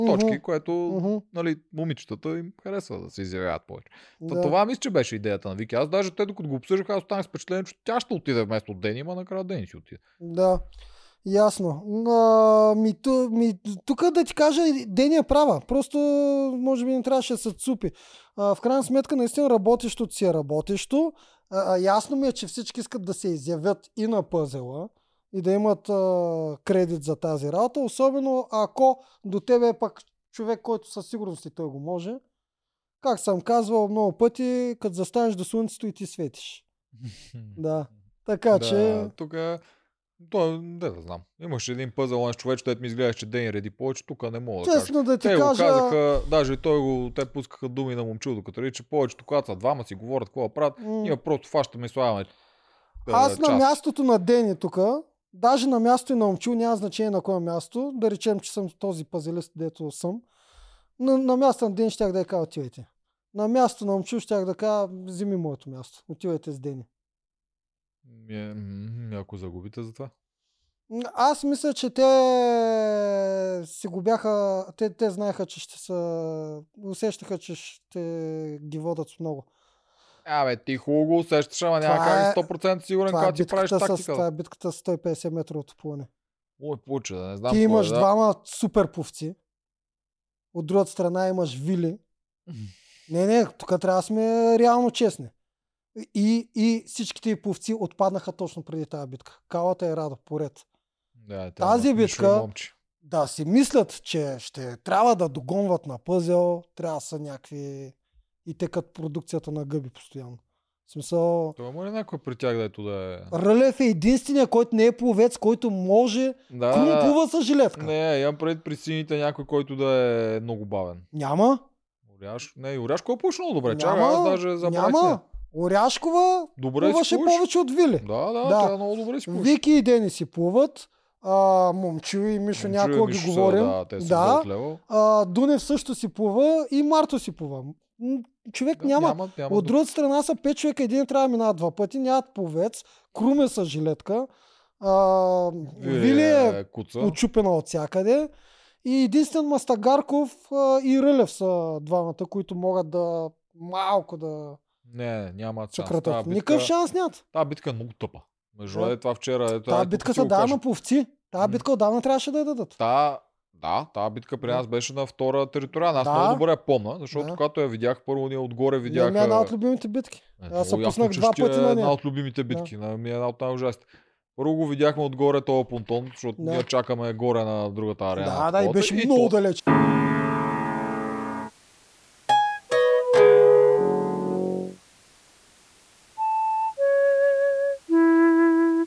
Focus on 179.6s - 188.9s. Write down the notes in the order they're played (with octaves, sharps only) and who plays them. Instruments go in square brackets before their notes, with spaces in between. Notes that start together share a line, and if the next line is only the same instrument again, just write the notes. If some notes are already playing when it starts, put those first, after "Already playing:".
[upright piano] D#2 A2 C#3
[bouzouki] G#5
[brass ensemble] B4 [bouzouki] C#5 D#5
[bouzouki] D3 E3 G#3
[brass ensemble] F#1 F#3
[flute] A5
C#5
E4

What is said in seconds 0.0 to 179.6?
Мгм. точки, което Мгм, нали, момичетата им харесва да се изявяват повече. Та да. Това мисля, че беше идеята на Вики. Аз даже те, докато го обсъждах, аз останах с впечатление, че тя ще отиде вместо Дени, ма накрая Дени си отиде. Да. Ясно. А, ми, ту, ми, тук да ти кажа, Дени е права. Просто, може би не трябваше да се цупи. А, в крайна сметка, наистина работещото си е работещо. А, ясно ми е, че всички искат да се изявят и на пъзела и да имат а, кредит за тази работа, особено ако до тебе е пък човек, който със сигурност и той го може. Как съм казвал много пъти, като застанеш до слънцето и ти светиш. Да. Така че... Да, тук да, да знам. Имаше един пъзел на човече, дето ми изглеждаше, че Дени реди повече, тук не мога да. Честно да ти Те го кажа... казаха, даже и той го, те пускаха думи на момчил, докато реди, че повечето, когато са двама си говорят какво да правят, м, ние просто фащаме и слагаме. е, Аз на мястото на Дени тук, даже на място и на Момчил, няма значение на кое място, да речем, че съм този пазелист, дето съм. На, на място на Дени щях да я кажа, отивайте. На място на момчу щях да кажа, вземи моето място. Отивайте с Дени. Ми е, ако загубите за това. Аз мисля, че те си го бяха, те, те знаеха, че ще са, усещаха, че ще ги водат с много. Абе, ти хубаво го усещаш, ама няма как е- си 100% сигурен, Това е, когато ти правиш битката с, тактика. това е битката с 150 метра от плуване. Ой, получа, да не знам. Ти кой имаш е, да. двама супер пловци. От другата страна имаш вили. Не, не, тук трябва да сме реално честни. И, и всичките и пловци отпаднаха точно преди тази битка. Калата е рада, поред. Да, тя Тази битка-. Да си мислят, че ще трябва да догонват на пъзел, трябва да са някакви и те като продукцията на гъби постоянно. В смисъл, Това има ли някой при тях, дето да е... Рълев е единствения, който не е пловец, който може Да, Крум да. плува с жилетка. Не, имам пред при сините някой, който да е много бавен. Няма. Оряш... Не, Оряшко е пуш много добре. Чакай, Няма. аз даже забравих. Няма. Оряшкова Добре плуваше плуваш. повече от Вили. Да, да, Да. тя много добре си. Вики и Дени си плуват. А, Момчил и Мишо Момчил и някога ги са, говорим. Да, те са Да. А, Дунев също си плува и Марто си плува. Човек Да, няма. няма, няма От другата страна са пет човека, един трябва да минава два пъти, нямат пловец, Крум е с жилетка, а, Вили е куца. очупена от всякъде и единствен Мастагарков а, и Рълев са двамата, които могат да малко да Не, няма шанс. съкратат. Тази битка, Никакъв шанс нямат. Тази битка е много тъпа. Между Да. това вчера. Тази ето, битка са дава на пловци. Тази М. битка отдавна трябваше да я дадат. Та, да, тази битка при Да. нас беше на втора териториална. Аз Да. много добре я помня, защото Да. когато я видях, първо ние отгоре Видях... видях. Ми е една от любимите битки. Е, Аз се пуснах два е пъти на нея. Една от любимите битки. На, ми е една от най-ужасните. Първо го видяхме отгоре този понтон, защото Да. ние чакаме горе на другата арена. Да, да, и беше много то, далеч.